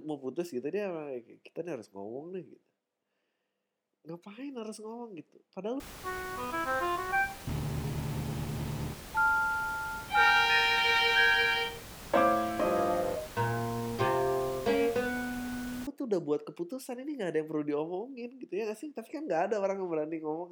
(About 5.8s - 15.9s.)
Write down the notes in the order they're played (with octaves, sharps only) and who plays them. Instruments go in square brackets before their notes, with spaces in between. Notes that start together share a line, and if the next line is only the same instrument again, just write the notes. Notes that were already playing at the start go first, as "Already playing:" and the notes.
[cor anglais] F#4
B3
E4
C4
F4
F#4
G5
[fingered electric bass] D#1 D2 C3
[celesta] A5 F6
[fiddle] A#4 G5 [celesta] G#5 F6 G6
[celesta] A6 A#6 D#7
G6 G#6 D7
[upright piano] A2 C5 C#5 [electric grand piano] E4 F5 D6
[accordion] G2 F3 [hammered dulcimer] D#5
[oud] A#2
C3 F4 G4
A#3 C#4
B3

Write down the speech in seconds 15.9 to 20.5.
lu tuh udah buat keputusan ini nggak ada yang perlu diomongin gitu ya gak sih? Tapi kan nggak ada orang yang berani ngomong